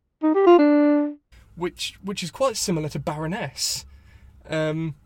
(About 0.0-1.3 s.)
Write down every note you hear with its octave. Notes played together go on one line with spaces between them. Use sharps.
D#4
G4
F4
D4